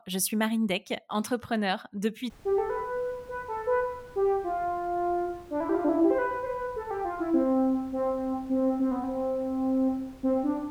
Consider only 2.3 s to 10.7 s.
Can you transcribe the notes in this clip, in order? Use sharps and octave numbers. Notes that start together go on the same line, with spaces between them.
G4
A4
B4
B4
A4
B4
G4
F4
D4
E4
G4
F4
D4
E4
G4
C5
B4
C5
B4
A4
A4
G4
F4
E4
C4
C4
C4
C4
B3
C4
C4
D4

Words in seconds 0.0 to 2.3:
je suis Marine Deck, entrepreneur. Depuis